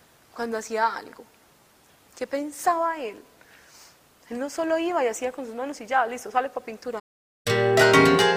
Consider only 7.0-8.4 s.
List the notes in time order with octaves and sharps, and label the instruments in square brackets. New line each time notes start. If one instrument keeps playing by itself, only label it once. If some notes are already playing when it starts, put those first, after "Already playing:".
[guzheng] A#2 G3
[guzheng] D#4 A#4 C5 [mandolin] E5 F#6
[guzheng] E2 A#4 [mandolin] C#4
[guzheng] F3
[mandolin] G#4 [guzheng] A#4 C5 A5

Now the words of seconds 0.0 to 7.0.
cuando hacía algo, qué pensaba Él. Él no solo iba y hacía con sus manos y ya, listo, sale para pintura.